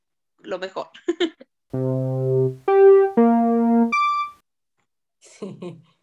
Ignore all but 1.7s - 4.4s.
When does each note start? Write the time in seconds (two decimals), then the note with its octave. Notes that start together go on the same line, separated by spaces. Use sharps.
1.73 C3
2.68 G4
3.17 A#3
3.92 D6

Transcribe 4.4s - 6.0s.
Sí.